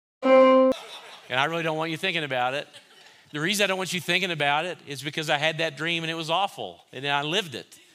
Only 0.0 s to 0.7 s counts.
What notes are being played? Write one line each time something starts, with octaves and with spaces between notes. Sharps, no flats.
C4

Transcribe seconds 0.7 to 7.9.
And I really don't want you thinking about it the reason I don't want you thinking about it is because I had that dream and it was awful and I lived it.